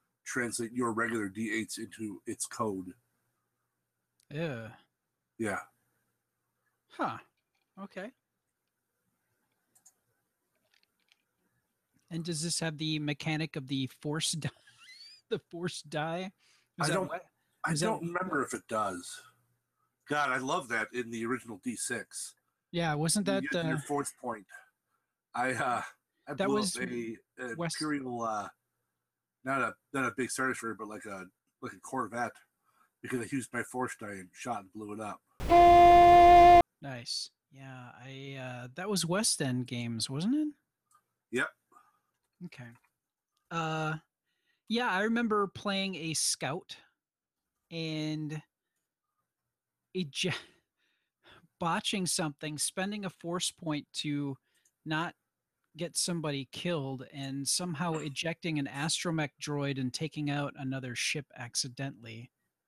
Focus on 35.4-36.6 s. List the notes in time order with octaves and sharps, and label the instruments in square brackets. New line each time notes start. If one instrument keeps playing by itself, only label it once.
[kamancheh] F4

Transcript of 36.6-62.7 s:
nice? Yeah, I uh, that was West End Games, wasn't it? Yep. Okay. Uh, yeah, I remember playing a scout, and ej- botching something, spending a force point to not get somebody killed, and somehow ejecting an astromech droid and taking out another ship accidentally.